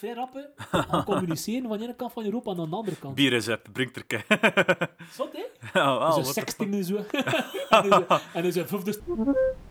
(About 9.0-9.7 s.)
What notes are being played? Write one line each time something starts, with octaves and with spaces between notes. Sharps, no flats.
F4
A3
C#4
C5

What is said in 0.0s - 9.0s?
vrij rappen aan communiceren van de ene kant van Europa naar de andere kant. Bierrecept, brengt er kei. Zot, hè? Ja, wel, Dus sexting en zo. en dan is- is een vijfde